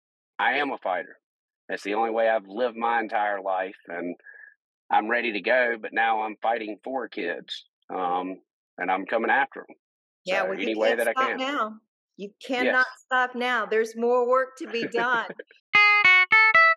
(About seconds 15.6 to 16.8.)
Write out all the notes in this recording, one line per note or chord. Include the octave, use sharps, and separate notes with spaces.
G#4
F#4
A4
E5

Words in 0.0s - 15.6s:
I am a fighter. That's the only way I've lived my entire life, and I'm ready to go. But now I'm fighting for kids, um, and I'm coming after them. Yeah, so well, any way that I can. Now. You cannot yes. stop now. There's more work to be done.